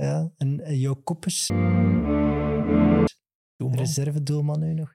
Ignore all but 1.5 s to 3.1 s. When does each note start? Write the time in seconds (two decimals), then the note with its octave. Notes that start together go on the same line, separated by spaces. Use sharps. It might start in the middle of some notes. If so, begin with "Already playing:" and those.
Already playing: G2 F3 A#3
2.00 D2 D3 A3
2.63 E2 D3 F3 A3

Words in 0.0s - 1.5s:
Ja. En eh, Jo